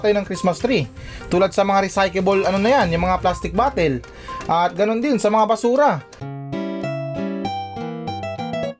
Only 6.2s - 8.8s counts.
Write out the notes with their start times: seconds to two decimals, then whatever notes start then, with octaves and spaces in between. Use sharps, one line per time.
6.21 C#3
6.52 G3 C#4 E4
6.83 C#3 E5
7.15 G3 C#4 E4
7.45 G2 G5
7.76 E3 A#3
8.07 G2 G5
8.23 E5
8.38 E3 A#3 G5
8.53 E5
8.63 C#5